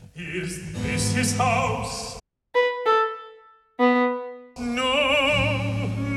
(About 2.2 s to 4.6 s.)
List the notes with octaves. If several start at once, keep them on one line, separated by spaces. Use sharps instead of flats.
B4
A4
B3